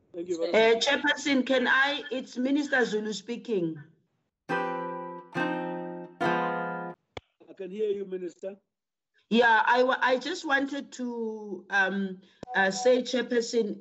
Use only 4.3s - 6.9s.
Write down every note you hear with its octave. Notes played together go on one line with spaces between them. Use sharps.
F3 C4 G4 B4
F3 C4 D#4
F3 G#3 B3 F4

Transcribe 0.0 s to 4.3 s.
Thank you very Uh, much. Chairperson, can I, it's Minister Zulu speaking.